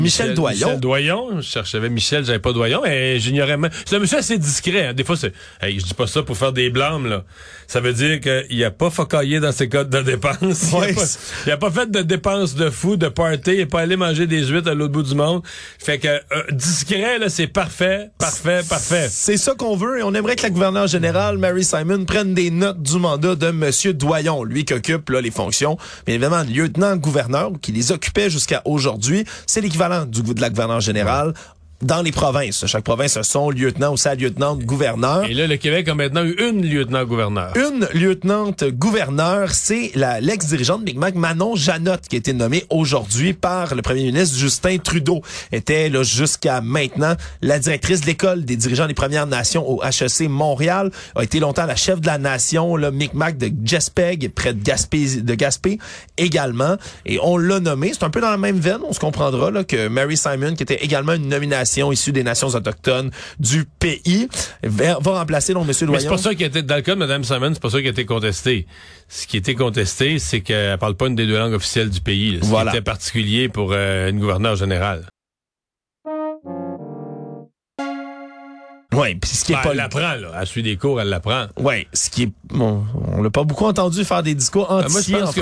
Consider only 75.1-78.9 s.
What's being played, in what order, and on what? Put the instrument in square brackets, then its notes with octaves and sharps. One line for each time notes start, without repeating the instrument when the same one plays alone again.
[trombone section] D#4
F#2 F3 C#4
D3 D#3 G3 A#3
[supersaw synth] C#4 F5 C7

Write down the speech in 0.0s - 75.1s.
Michel Doyon. Michel Doyon. Je cherchais Michel, j'avais pas Doyon, mais j'ignorais même. C'est un monsieur assez discret. hein. Des fois, c'est, hey, je dis pas ça pour faire des blâmes, là. Ça veut dire qu'il a pas focaillé dans ses codes de dépenses. Ouais. Il, a pas, il a pas fait de dépenses de fou, de party. Il est pas allé manger des huîtres à l'autre bout du monde. Fait que, euh, discret, là, c'est parfait, parfait, parfait. C'est ça qu'on veut et on aimerait que la gouverneure générale, Mary Simon, prenne des notes du mandat de Monsieur Doyon, lui qui occupe là, les fonctions, bien évidemment, de lieutenant-gouverneur, qui les occupait jusqu'à aujourd'hui. C'est l'équivalent du de la gouverneure générale dans les provinces. Chaque province a son lieutenant ou sa lieutenant-gouverneur. Et là, le Québec a maintenant eu une lieutenant-gouverneur. Une lieutenante gouverneur, c'est la l'ex-dirigeante Big Mac Manon Janotte qui a été nommée aujourd'hui par le premier ministre Justin Trudeau. Était là jusqu'à maintenant la directrice de l'école des dirigeants des Premières Nations au HEC Montréal. A été longtemps la chef de la nation, le Micmac de Jespeg, près de Gaspé, de Gaspé également. Et on l'a nommé. C'est un peu dans la même veine, on se comprendra là, que Mary Simon, qui était également une nomination population issue des nations autochtones du pays. Va, va remplacer donc M. Doyon. Mais c'est pas ça qui a été, dans le cas de Mme Simon, c'est pas ça qui a été contesté. Ce qui a été contesté, c'est qu'elle parle pas une des deux langues officielles du pays. Là, ce Voilà. qui était particulier pour euh, une gouverneure générale.